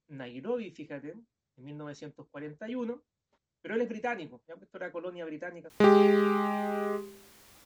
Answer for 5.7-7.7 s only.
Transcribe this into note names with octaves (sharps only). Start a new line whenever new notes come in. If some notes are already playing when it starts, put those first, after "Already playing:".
G#3 G4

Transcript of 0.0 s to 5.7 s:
Nairobi, fíjate, en 1941, pero él es británico, ¿ya? esto era colonia británica